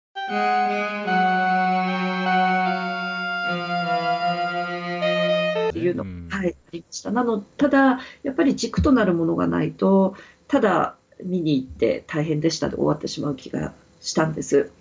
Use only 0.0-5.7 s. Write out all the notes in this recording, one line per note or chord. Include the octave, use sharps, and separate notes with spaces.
G5
G#3 F#5
G#3
F#3 F#5
G5
F#5
F5
F3
E3
F3
D#5
D#5
A4